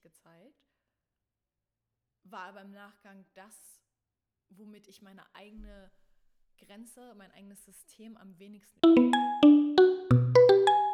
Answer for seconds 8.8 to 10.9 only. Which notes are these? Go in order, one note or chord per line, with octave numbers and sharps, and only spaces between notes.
E4
B3
G#5
D4
F#4
B2
B4
G4
G#5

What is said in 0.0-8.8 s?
gezeigt, war aber im Nachgang das, womit ich meine eigene Grenze, mein eigenes System am wenigsten